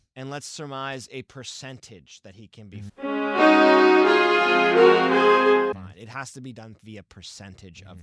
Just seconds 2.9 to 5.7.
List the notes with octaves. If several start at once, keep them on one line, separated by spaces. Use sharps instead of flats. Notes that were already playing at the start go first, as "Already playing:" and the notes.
G#3 C#4
D#4 F#4
F4 G#4
F3 G#3 C4
F#4 A#4
G#4 C5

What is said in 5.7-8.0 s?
fined. It has to be done via percentage of Mm-hmm.